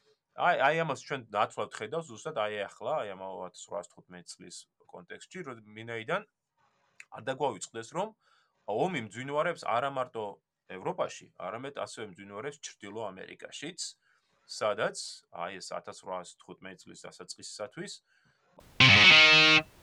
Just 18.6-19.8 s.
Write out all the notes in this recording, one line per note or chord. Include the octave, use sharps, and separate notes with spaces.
C3
G2
G#2
F#3
D#3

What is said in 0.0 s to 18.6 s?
აი აი ამას ჩვენ დათვლად ხედავთ ზუსტად აი ახლა აი ამ 1815 წლის კონტექსტში რომ მინაიდან არ დაგვაიწყდეს რომ ომი მძვინვარებს არა მარტო ევროპაში, არამედ ასევე მძვინვარებს ჩრდილო ამერიკაშიც, სადაც აი ეს 1815 წლის დასაწყისისათვის